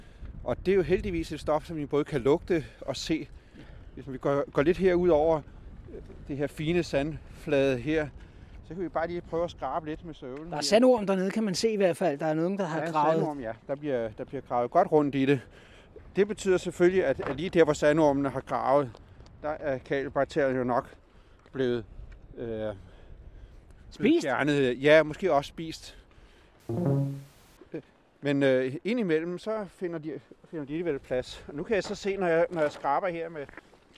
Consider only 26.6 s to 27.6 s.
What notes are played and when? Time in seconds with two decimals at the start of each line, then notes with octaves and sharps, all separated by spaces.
26.69 A#2
26.77 F3
26.85 C#3